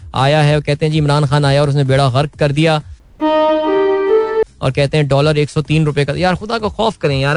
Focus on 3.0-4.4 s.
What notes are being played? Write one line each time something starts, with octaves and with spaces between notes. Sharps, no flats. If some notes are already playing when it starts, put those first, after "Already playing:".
D#4
G4
A4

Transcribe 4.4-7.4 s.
और कहते हैं, डॉलर एक सौ तीन रुपए का। यार, खुदा को खौफ करें यार।